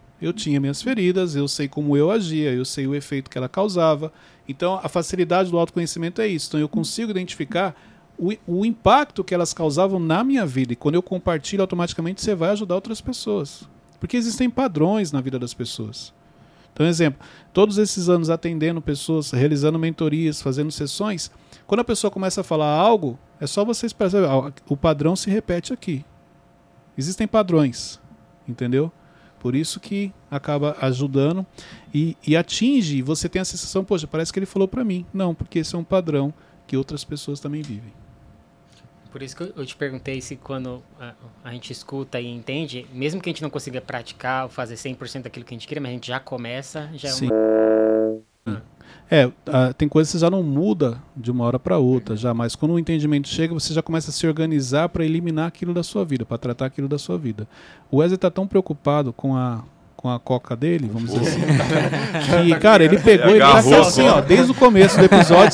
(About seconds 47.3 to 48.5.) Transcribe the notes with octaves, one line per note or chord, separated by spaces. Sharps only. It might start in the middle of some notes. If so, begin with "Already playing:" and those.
Already playing: A2